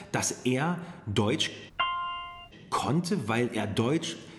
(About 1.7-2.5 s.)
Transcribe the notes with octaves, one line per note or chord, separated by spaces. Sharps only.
F5 C6